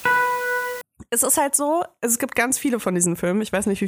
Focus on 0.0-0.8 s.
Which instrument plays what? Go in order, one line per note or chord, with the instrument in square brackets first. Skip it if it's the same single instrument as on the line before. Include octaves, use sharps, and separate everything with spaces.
[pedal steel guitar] B4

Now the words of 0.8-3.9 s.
Es ist halt so, es gibt ganz viele von diesen Filmen, ich weiß nicht wie